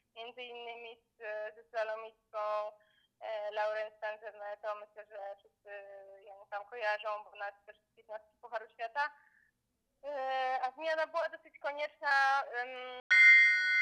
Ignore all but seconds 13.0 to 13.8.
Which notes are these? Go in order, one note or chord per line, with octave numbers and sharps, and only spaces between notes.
F#6 A#6 C7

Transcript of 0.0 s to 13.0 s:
między innymi z, ze slalomistką e, Lauren Stanzernetą. Myślę, że wszyscy ją tam kojarzą, bo nas też z 15 Pucharu Świata. E, A zmiana była dosyć konieczna, em,